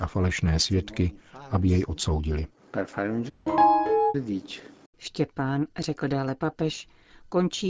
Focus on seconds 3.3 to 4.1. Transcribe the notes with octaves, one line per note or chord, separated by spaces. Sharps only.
D#4 E4 C6
G#5
A4